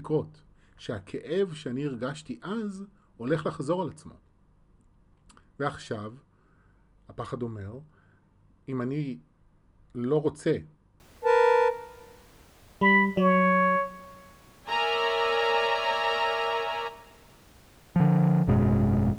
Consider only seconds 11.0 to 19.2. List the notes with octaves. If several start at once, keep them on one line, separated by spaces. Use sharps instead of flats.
A#4 B4 A5
G3 B5
F#3 C#5
A#4 C#5 D5 E5 G#5 A#5
D3 F3
G#1 F#2 B2 G#3